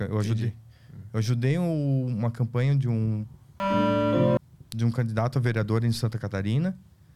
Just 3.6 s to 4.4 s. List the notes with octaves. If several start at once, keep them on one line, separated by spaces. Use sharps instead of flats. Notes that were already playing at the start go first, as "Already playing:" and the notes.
Already playing: G3
A2 A3 D4
C3 F3 G3 C4 F4 C5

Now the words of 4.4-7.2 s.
de um candidato a vereador em Santa Catarina.